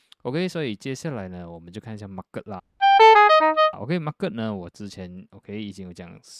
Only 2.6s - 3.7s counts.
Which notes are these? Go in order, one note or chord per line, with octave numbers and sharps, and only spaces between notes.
G5
A4
G#4
D#5
D#4
D#5